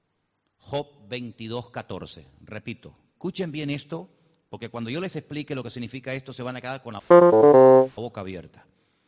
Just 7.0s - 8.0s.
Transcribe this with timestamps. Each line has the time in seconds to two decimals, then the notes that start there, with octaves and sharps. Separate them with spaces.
7.10 F3
7.21 F3
7.32 A2
7.43 D3
7.53 C3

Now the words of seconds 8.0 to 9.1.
boca abierta.